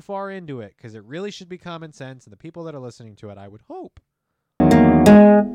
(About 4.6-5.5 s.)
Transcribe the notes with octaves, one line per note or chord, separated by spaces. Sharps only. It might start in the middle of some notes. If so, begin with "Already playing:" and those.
Already playing: E2 D#3 F#3
A#3
G#3